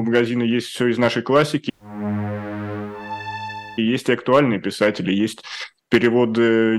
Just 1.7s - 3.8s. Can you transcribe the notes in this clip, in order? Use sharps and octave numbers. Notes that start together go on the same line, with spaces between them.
G#2
A5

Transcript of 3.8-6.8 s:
есть и актуальные писатели, есть переводы,